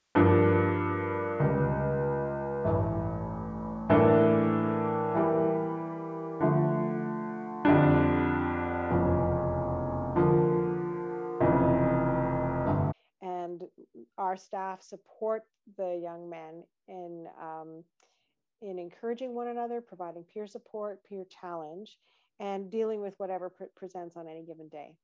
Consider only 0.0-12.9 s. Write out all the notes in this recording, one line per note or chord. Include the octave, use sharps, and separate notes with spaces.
G2 F3 A#3 D4
C#2 C#3 G3
A1 G2 E3 A3
A2 E3 A#3 D4 A4
E3 G3 A#3 E4 G4
D3 F3 A3
F2 D3 G3 D4
F1 E2 C#3 F3 C#4
D3 F3 A#3
F1 F2 C#3 E3
G2 D3 A3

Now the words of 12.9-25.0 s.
and our staff support the young men in um, in encouraging one another providing peer support peer challenge and dealing with whatever pre- presents on any given day.